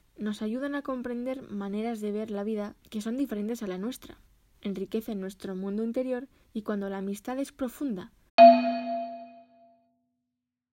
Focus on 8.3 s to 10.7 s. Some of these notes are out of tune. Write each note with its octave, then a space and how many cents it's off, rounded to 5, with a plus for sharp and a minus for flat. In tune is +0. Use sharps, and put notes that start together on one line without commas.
B3 +0 F5 -40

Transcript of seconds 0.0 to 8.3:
nos ayudan a comprender maneras de ver la vida que son diferentes a la nuestra, enriquecen nuestro mundo interior y cuando la amistad es profunda,